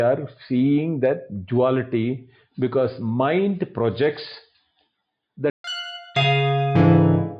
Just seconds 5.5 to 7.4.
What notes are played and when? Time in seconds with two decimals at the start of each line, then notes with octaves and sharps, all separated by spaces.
5.64 F5 F#6
6.16 C#3 G#4 F5 D#6
6.75 G#2 D3 E3